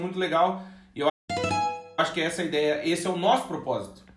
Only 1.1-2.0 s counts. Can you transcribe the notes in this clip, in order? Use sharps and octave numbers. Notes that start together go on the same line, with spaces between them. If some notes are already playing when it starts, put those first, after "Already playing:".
F5
B4
E5
G#5